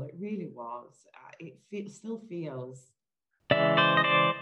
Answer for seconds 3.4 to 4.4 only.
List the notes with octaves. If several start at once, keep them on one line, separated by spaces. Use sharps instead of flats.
C#3 E3 G#3 D5 E5
C5 D5
D#5
C5 D5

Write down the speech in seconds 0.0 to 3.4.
It really was. Uh, it fe- still feels,